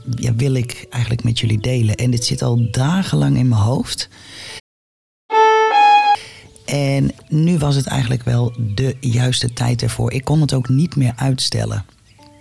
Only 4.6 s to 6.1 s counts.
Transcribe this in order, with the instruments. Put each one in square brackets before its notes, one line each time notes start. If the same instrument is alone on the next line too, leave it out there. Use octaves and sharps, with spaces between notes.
[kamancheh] A4
G#5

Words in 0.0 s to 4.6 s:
ja, wil ik eigenlijk met jullie delen. En dit zit al dagenlang in mijn hoofd.